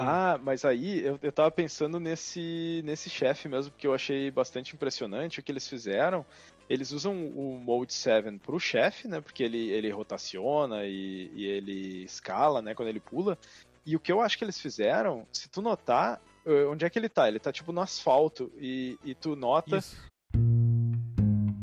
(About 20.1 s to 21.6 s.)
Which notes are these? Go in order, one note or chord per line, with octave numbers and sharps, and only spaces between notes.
A#2
G#2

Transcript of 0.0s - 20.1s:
Ah, mas aí eu, eu tava pensando nesse nesse chefe mesmo, que eu achei bastante impressionante o que eles fizeram. Eles usam o Mode 7 pro chefe, né? Porque ele, ele rotaciona e, e ele escala, né? Quando ele pula. E o que eu acho que eles fizeram, se tu notar, eh, onde é que ele tá? Ele tá tipo no asfalto e, e tu nota Isso.